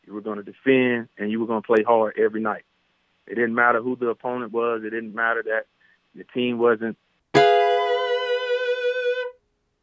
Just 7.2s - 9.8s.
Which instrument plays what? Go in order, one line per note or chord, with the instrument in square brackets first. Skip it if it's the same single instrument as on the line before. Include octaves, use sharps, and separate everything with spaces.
[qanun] G#4 F5 [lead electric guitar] B4